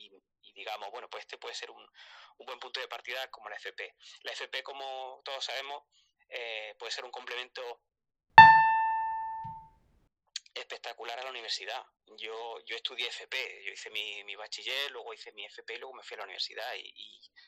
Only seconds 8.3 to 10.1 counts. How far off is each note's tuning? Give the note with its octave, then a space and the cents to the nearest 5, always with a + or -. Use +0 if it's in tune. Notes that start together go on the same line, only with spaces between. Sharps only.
A5 +20